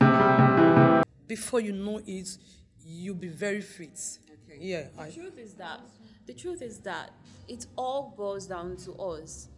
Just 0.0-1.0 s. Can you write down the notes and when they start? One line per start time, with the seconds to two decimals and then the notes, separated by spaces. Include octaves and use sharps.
0.01 C3
0.20 G3
0.39 C3
0.57 E3
0.77 C3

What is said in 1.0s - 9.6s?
Before you know it you'll be very fit Okay. yeah The I, truth is that the truth is that it all boils down to us.